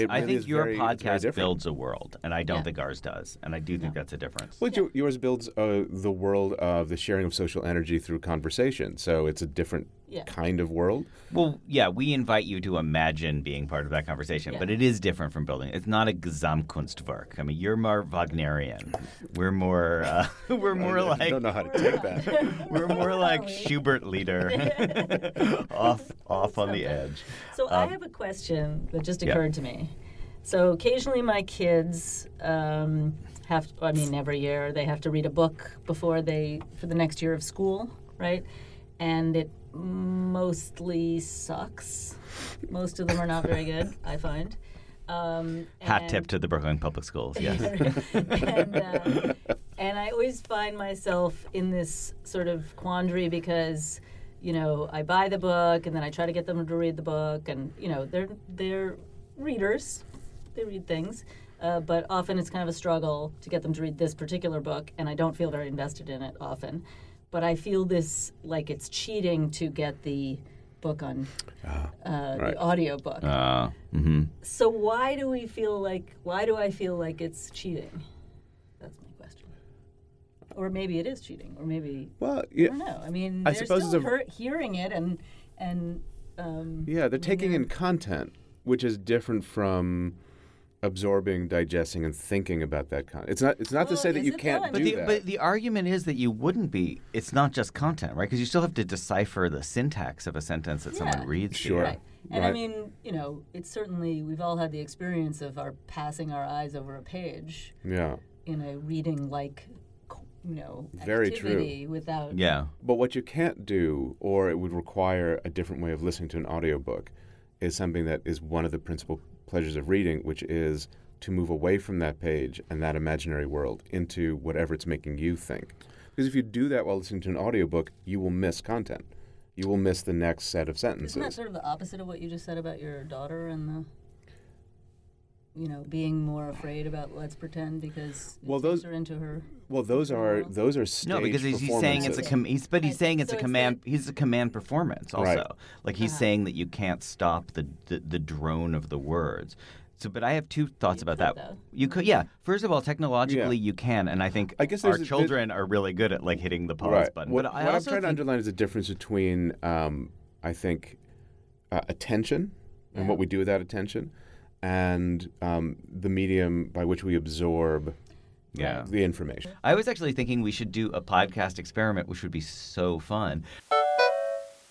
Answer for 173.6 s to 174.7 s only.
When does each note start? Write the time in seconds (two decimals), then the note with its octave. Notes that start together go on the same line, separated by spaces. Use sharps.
173.71 A4 D5 F#5
173.98 B4 C#5 E5